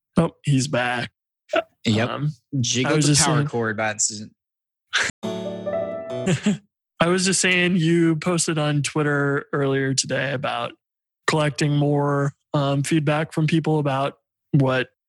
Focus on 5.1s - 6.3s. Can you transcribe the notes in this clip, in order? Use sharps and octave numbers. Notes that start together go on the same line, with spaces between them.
A2 F#3 A3 D4
D5
D5
E5
D5
B2